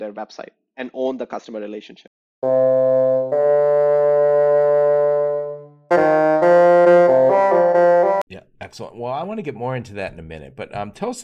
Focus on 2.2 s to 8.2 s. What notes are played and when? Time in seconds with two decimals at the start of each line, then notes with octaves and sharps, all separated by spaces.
2.43 C3
3.32 D3
5.91 F3
5.97 D#3
6.42 F3
6.86 F3
7.08 C3
7.30 G3
7.52 F3
7.74 F3
8.04 G3